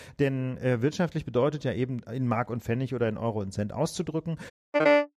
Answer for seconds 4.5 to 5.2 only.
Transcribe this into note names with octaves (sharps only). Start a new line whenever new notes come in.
D4
D#3
D4